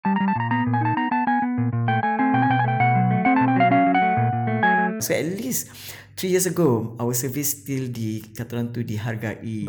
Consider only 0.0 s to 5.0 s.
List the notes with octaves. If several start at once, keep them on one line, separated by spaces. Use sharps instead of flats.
G3 A5
G3 A#5
A5
A#2 A#5
B3 A#5
A#2
G#5
D#4 A5
B3 A#5
B3 A5
B3 G#5
B3
A#2
A#2
A3 G5
A3 G#5
C4 G#5
B2 G5
G#5
B2 G5
G#5
A3 G5
B2 F#5
F#3
A3
C4 F#5
B2 A5
G5
F#3 F5
C#4 F5
F#3
F#5
A3
A#2
A#2
A3
F#3 G#5
A3